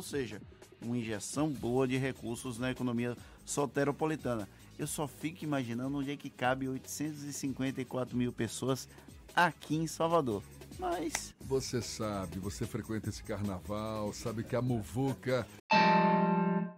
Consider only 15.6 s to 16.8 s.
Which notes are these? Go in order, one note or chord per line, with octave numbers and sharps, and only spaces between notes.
F3 G3 G#3 D#5 A5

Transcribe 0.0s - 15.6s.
seja, uma injeção boa de recursos na economia soteropolitana. Eu só fico imaginando onde é que cabe 854 mil pessoas aqui em Salvador. Mas. Você sabe, você frequenta esse carnaval, sabe que a muvuca,